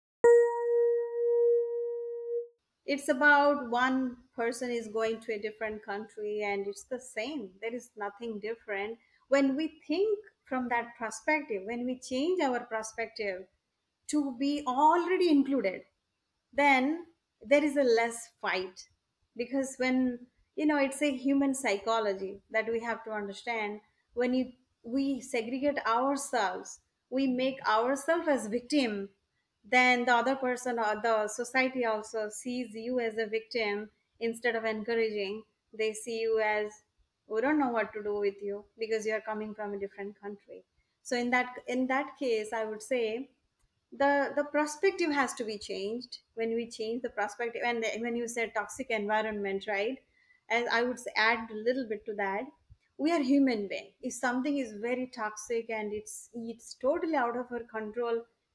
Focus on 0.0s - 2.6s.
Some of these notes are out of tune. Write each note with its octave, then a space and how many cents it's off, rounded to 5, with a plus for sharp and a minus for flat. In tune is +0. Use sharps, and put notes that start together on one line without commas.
A#4 +25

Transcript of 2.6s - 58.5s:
It's about one person is going to a different country and it's the same. There is nothing different. When we think from that perspective, when we change our perspective to be already included, then there is a less fight because when you know it's a human psychology that we have to understand when you we segregate ourselves we make ourselves as victim then the other person or the society also sees you as a victim instead of encouraging. They see you as we don't know what to do with you because you are coming from a different country. So in that in that case i would say the the perspective has to be changed. When we change the perspective and when you said toxic environment right? As i would say add a little bit to that. We are human being. If something is very toxic and it's it's totally out of our control